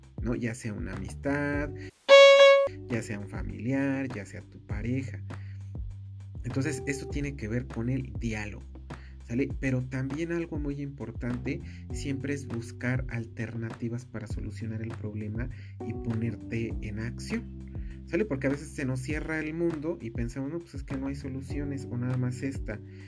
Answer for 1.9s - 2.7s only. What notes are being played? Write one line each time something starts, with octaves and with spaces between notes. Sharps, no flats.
C#5